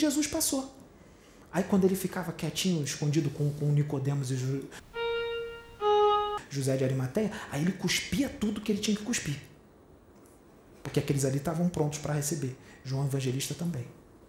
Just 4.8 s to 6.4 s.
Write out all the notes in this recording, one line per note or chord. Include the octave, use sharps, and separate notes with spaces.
A#4
G#4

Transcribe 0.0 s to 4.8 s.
Jesus passou. Aí quando ele ficava quietinho, escondido com, com Nicodemos e